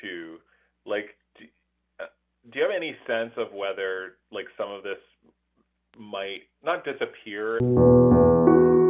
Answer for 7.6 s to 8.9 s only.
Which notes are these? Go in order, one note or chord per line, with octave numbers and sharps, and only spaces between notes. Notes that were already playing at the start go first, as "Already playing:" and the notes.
Already playing: B2
E2
E2
F#4